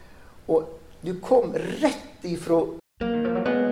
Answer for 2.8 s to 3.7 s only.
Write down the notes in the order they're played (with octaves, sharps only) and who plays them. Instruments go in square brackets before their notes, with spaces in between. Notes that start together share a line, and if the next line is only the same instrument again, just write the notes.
[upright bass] F#3 [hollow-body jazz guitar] A#3
[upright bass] D#3
F3
F#3
[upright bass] G#3 [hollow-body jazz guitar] B3